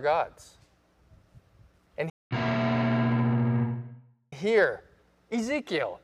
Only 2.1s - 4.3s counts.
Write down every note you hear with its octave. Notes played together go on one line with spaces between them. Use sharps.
B2 A#3 E5